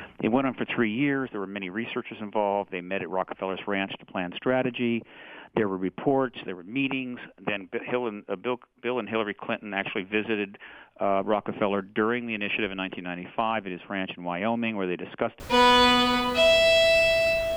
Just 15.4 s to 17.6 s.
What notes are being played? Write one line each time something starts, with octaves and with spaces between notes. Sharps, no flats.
B3 B4
E5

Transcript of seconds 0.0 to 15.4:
It went on for three years. There were many researchers involved. They met at Rockefeller's ranch to plan strategy. There were reports, there were meetings. Then Bill and, uh, Bill, Bill and Hillary Clinton actually visited uh, Rockefeller during the initiative in 1995 at his ranch in Wyoming, where they discussed